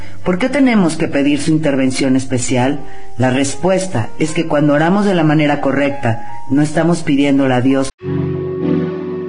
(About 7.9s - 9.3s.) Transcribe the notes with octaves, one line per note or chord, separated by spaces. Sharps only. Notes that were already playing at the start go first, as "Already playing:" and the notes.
F#2 C#3 E3 F#4
F#2 E3 B3 D4